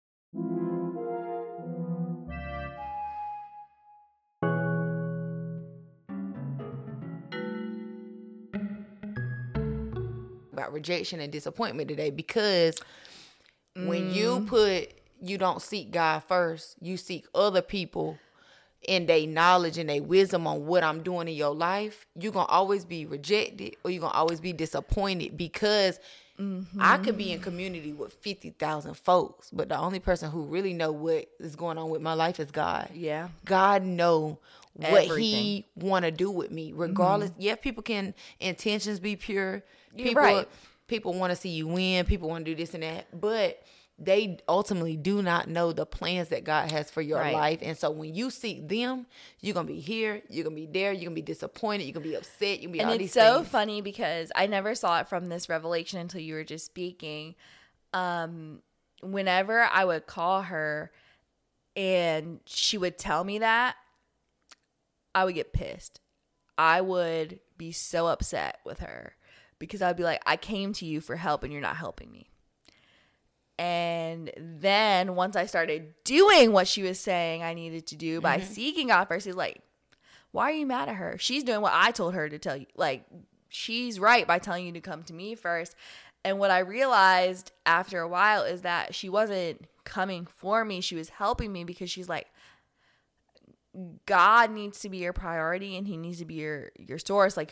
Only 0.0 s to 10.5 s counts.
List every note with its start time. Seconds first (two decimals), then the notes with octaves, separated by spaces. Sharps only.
0.33 E3 F3 G#3 C4 E4 F4
0.94 F4 G#4 A#4 F5
1.58 E3 F3 B3
2.27 C#2 D5 F5 G6 B6 E7
2.78 G#5
4.42 B2 E3 G#4 C#5 C#6 F#6
6.09 G3 C#4 D4
6.34 C#3 A3 B3
6.59 C2 A2 D#3 A#3 G#4 E5
6.72 C3
6.87 D3 A3
7.02 E3 F#3 C#4
7.32 G3 A3 E4 F#4 B4
8.54 G3 G#3
9.03 G#3
9.16 B2 G#6
9.55 C2 D3 A3 A4
9.93 A#2 F#4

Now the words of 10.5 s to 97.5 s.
about rejection and disappointment today because when you mm. put you don't seek God first, you seek other people and they knowledge and they wisdom on what I'm doing in your life, you're gonna always be rejected or you're gonna always be disappointed because I could be in community with fifty thousand folks, but the only person who really know what is going on with my life is God. Yeah. God know what Everything. He want to do with me, regardless. Mm-hmm. Yeah, people can intentions be pure. You're People, right. people want to see you win. People want to do this and that, but they ultimately do not know the plans that God has for your Right. life. And so when you seek them, you're gonna be here, you're gonna be there, you're gonna be disappointed, you're gonna be upset, you're gonna be all and it's so things. funny because I never saw it from this revelation until you were just speaking. Um, whenever I would call her and she would tell me that, I would get pissed. I would be so upset with her because I'd be like, I came to you for help and you're not helping me. And then once I started doing what she was saying I needed to do by mm-hmm. seeking God first, he's like, why are you mad at her? She's doing what I told her to tell you. Like, she's right by telling you to come to me first. And what I realized after a while is that she wasn't coming for me, she was helping me because she's like, God needs to be your priority and he needs to be your your source, like